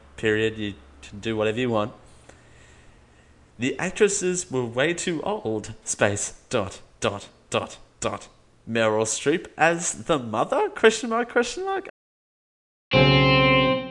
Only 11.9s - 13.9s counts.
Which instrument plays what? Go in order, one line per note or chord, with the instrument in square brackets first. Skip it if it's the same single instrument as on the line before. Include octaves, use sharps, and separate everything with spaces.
[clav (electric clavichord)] B1 C#3 G#5 [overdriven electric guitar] C4 [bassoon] C5